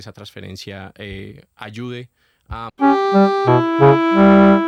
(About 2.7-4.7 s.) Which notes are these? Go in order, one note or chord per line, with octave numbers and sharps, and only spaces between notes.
C#4 G4
G3
B2 E4
C#3
G3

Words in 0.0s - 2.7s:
esa transferencia eh, ayude a